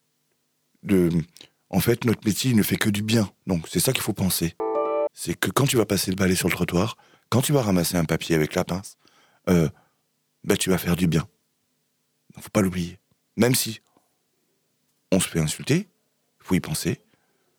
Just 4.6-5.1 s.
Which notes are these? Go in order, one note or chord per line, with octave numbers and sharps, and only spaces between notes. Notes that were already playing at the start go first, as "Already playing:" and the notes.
Already playing: E3 G4 A4
D5
E5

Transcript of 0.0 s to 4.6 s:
de- en fait, notre métier il ne fait que du bien. Donc, c'est ça qu'il faut penser.